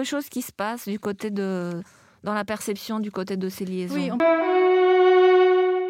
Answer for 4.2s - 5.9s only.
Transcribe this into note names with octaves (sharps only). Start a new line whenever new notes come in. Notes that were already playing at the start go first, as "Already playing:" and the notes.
Already playing: E4
F#4